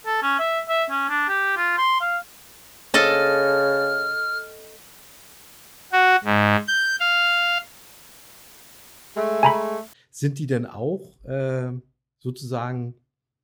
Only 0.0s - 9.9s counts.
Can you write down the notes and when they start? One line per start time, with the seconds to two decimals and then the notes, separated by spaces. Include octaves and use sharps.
0.06 A4
0.22 C#4
0.39 E5
0.69 E5
0.90 C#4
1.09 D4
1.29 G4
1.57 F4
1.78 C6
2.01 F5
2.94 C#3 A4 D#5 A5 F6
5.92 F#4
6.24 G#2
6.68 G6
7.00 F5
9.16 G#3 A3
9.43 G#5 A#5 B5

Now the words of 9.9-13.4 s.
Sind die denn auch äh, sozusagen